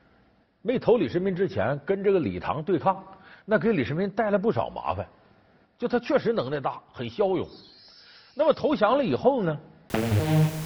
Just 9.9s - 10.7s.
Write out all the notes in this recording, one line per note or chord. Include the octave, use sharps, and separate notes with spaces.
A2
A#2
G#2
D#3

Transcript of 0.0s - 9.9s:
没投李世民之前，跟这个李唐对抗，那给李世民带来不少麻烦。就他确实能耐大，很骁勇。那么投降了以后呢，